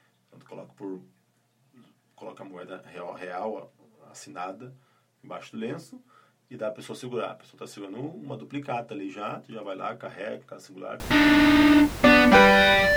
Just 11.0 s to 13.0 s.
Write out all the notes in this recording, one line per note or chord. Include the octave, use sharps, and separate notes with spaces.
D4 D#4
B3 D4
G3 G4 B4 D5 G5